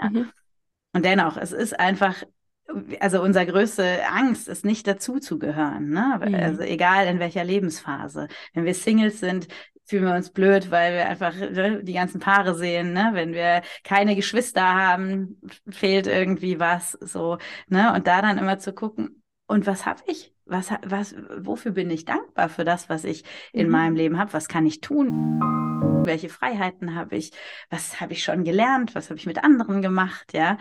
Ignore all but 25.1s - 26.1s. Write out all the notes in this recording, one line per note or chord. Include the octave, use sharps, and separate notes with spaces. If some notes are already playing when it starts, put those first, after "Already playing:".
Already playing: D#3 A#3
C6 D#6
D#3 A#3 C#4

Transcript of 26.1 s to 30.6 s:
Welche Freiheiten habe ich? Was habe ich schon gelernt? Was habe ich mit anderen gemacht? Ja,